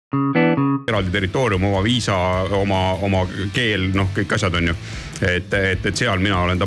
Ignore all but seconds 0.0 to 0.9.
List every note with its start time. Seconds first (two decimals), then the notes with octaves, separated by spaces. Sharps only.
0.13 C#3
0.35 E3 B3 D4
0.57 C#3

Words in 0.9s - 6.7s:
eraldi territoorium, oma viisa, oma, oma keel, noh, kõik asjad on ju. et, et, et seal mina olen ta